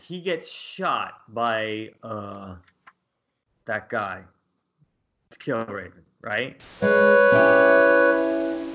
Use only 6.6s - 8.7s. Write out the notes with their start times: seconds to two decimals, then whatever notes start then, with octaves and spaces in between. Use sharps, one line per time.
6.82 G#3 B4 C#5
7.32 C#4 E4 G4